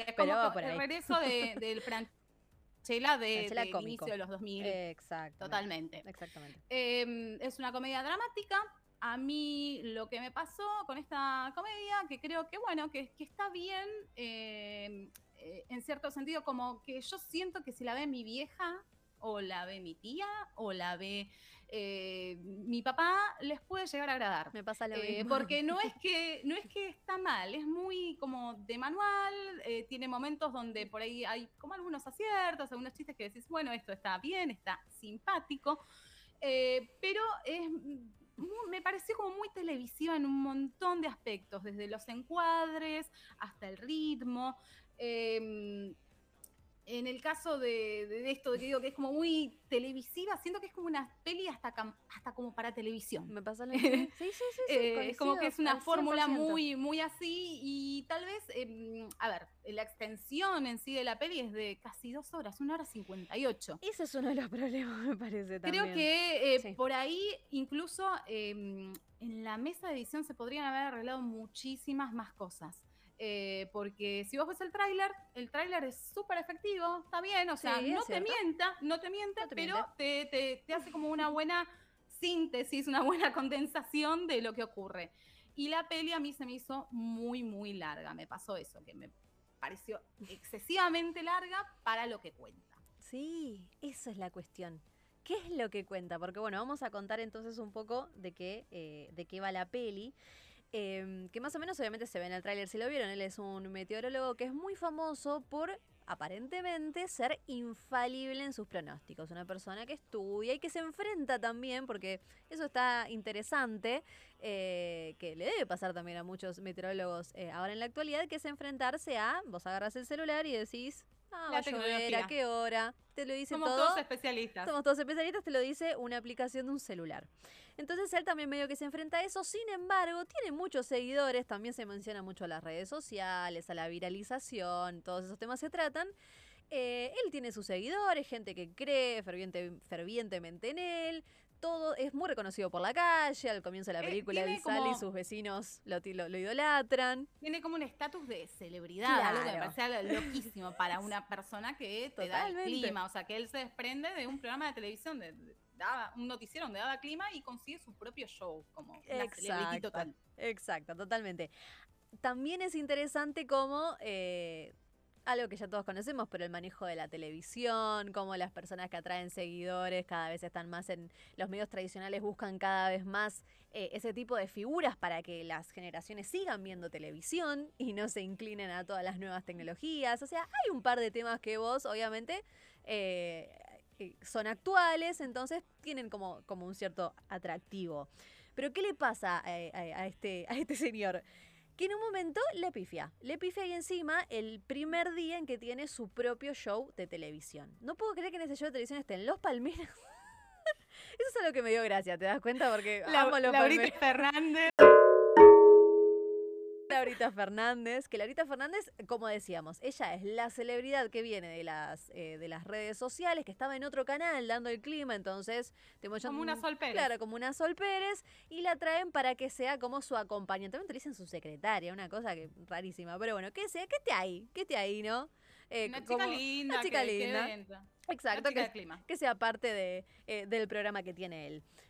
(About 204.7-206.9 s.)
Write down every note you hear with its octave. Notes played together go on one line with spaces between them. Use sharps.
F#4 A4 A#4 C5 D5 D#5
E4 G#4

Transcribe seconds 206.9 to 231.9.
Laurita Fernández. Que Laurita Fernández, como decíamos, ella es la celebridad que viene de las, eh, de las redes sociales, que estaba en otro canal dando el clima, entonces... como una Sol Pérez. Claro, como una Sol Pérez. Y la traen para que sea como su acompañante. También te dicen su secretaria, una cosa que rarísima. Pero bueno, que sea, que esté ahí, que esté ahí, ¿no? Eh, una chica linda. Una chica linda. Exacto, que, que, sea parte de, eh, del programa que tiene él.